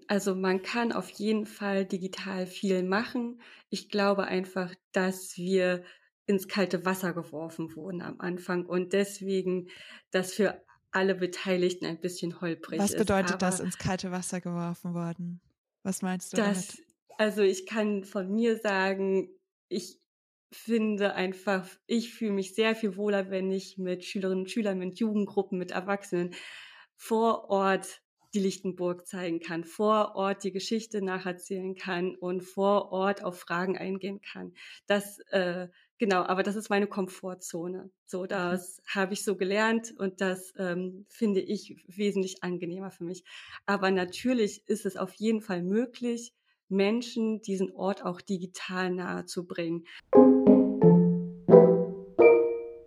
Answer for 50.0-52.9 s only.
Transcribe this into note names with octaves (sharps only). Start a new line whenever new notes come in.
C4 G#4 C5
G#3 C4
F3 A4
F3 F#3 A3 E4 G4 B4
E4 F4 A#4 D#5 D7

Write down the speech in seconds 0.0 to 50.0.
Also man kann auf jeden Fall digital viel machen. Ich glaube einfach, dass wir ins kalte Wasser geworfen wurden am Anfang und deswegen das für alle Beteiligten ein bisschen holprig Was bedeutet ist. das, ins kalte Wasser geworfen worden? Was meinst du das, damit? Also ich kann von mir sagen, ich finde einfach, ich fühle mich sehr viel wohler, wenn ich mit Schülerinnen und Schülern, mit Jugendgruppen, mit Erwachsenen vor Ort die Lichtenburg zeigen kann, vor Ort die Geschichte nacherzählen kann und vor Ort auf Fragen eingehen kann. Das äh, genau, aber das ist meine Komfortzone. So, das mhm. habe ich so gelernt und das ähm, finde ich wesentlich angenehmer für mich. Aber natürlich ist es auf jeden Fall möglich, Menschen diesen Ort auch digital nahe zu bringen.